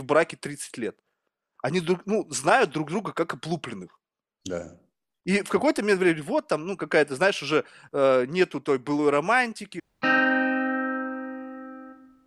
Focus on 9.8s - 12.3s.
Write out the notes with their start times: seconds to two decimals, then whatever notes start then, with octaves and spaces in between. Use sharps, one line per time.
10.03 C4 D#4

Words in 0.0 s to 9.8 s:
в браке 30 лет, они друг, ну, знают друг друга как оплупленных. Да. И в какой-то момент времени, вот там, ну, какая-то, знаешь, уже э, нету той былой романтики,